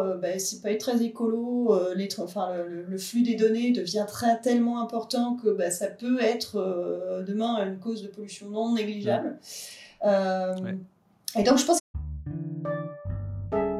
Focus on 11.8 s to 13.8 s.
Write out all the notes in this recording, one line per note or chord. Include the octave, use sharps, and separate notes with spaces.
D2
D3 E3
D5
G1 D#2
D1 G3 C#4 G#4 A4 E5